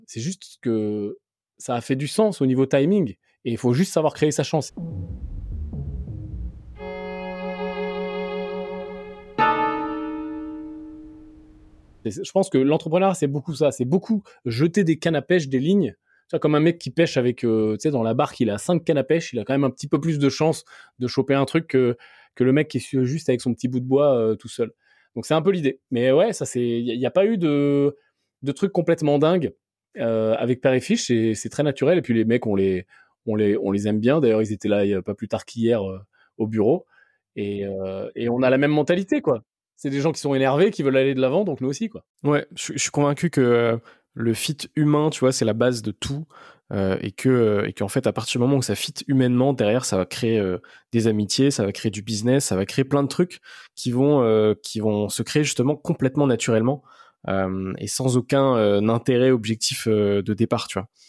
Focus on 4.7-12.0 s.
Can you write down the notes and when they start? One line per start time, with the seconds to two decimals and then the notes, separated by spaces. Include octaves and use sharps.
4.77 E3
4.91 F#2
5.09 B1
5.23 D#1
5.38 G1
5.52 D2
5.73 C#3
5.87 A#1
6.07 G#2
6.32 A#1
6.78 F#3 G#4
9.38 D4 D#4 A4